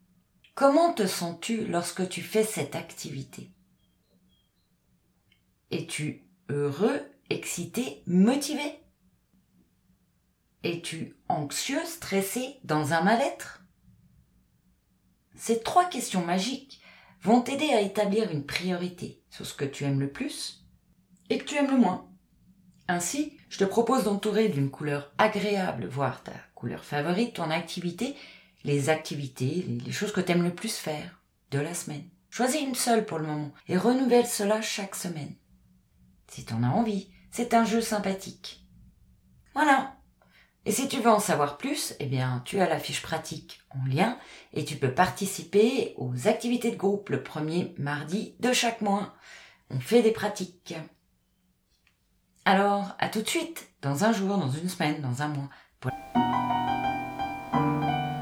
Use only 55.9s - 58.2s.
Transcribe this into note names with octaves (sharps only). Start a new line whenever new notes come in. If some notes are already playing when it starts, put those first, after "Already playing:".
Already playing: G5
E2 B2 F#3 F#5 A#5
G5 B5
F#5 A#5
G5
G5
G5
E2 D3 A#3 G5 B5
G5
F#5